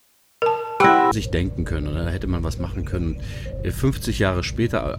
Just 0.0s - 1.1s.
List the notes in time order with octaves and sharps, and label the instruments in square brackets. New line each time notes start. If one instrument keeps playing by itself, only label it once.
[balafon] A#4 A5
[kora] C4 E4 [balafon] G4 [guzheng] F#5 [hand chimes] B5 E6 A#6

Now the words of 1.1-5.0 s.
sich denken können oder hätte man was machen können. Äh, 50 Jahre später,